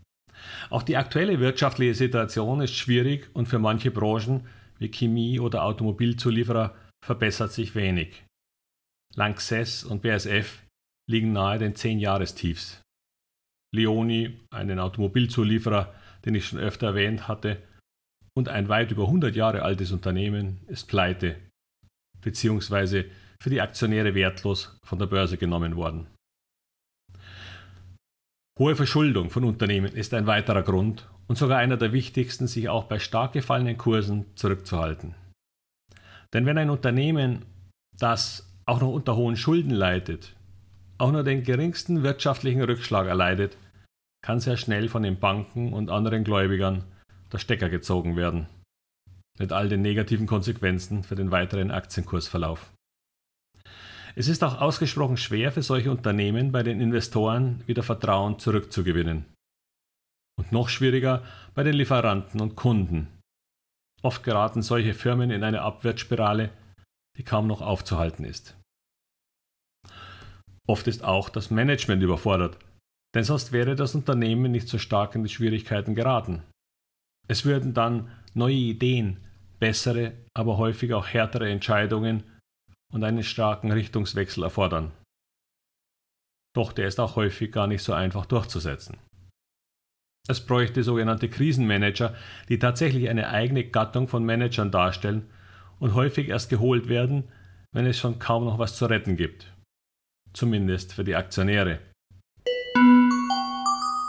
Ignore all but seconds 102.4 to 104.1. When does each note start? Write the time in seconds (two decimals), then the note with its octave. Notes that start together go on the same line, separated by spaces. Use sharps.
102.46 B4
102.75 B3
103.11 C#6
103.30 G5
103.66 D6
103.82 D#6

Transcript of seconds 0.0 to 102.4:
Auch die aktuelle wirtschaftliche Situation ist schwierig und für manche Branchen wie Chemie oder Automobilzulieferer verbessert sich wenig. Lanxess und BASF liegen nahe den 10-Jahrestiefs. Leoni, einen Automobilzulieferer, den ich schon öfter erwähnt hatte, und ein weit über 100 Jahre altes Unternehmen ist pleite, beziehungsweise für die Aktionäre wertlos von der Börse genommen worden. Hohe Verschuldung von Unternehmen ist ein weiterer Grund und sogar einer der wichtigsten, sich auch bei stark gefallenen Kursen zurückzuhalten. Denn wenn ein Unternehmen, das auch noch unter hohen Schulden leidet, auch nur den geringsten wirtschaftlichen Rückschlag erleidet, kann sehr schnell von den Banken und anderen Gläubigern der Stecker gezogen werden. Mit all den negativen Konsequenzen für den weiteren Aktienkursverlauf. Es ist auch ausgesprochen schwer für solche Unternehmen bei den Investoren wieder Vertrauen zurückzugewinnen. Und noch schwieriger bei den Lieferanten und Kunden. Oft geraten solche Firmen in eine Abwärtsspirale, die kaum noch aufzuhalten ist. Oft ist auch das Management überfordert, denn sonst wäre das Unternehmen nicht so stark in die Schwierigkeiten geraten. Es würden dann neue Ideen, bessere, aber häufig auch härtere Entscheidungen und einen starken Richtungswechsel erfordern. Doch der ist auch häufig gar nicht so einfach durchzusetzen. Es bräuchte sogenannte Krisenmanager, die tatsächlich eine eigene Gattung von Managern darstellen und häufig erst geholt werden, wenn es schon kaum noch was zu retten gibt. Zumindest für die Aktionäre.